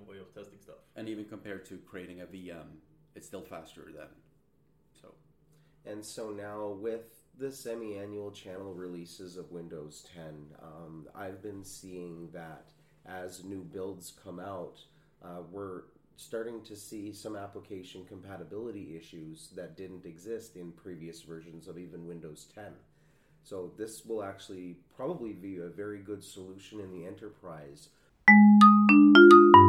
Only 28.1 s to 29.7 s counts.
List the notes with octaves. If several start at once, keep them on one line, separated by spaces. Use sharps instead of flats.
G#3
D#6
D4
F4
D#6
G2